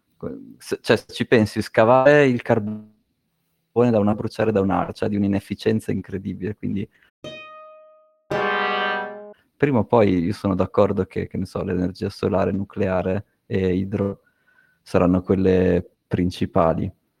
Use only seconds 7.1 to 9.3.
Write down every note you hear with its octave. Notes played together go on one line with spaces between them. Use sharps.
D#5
B2 G3 G#3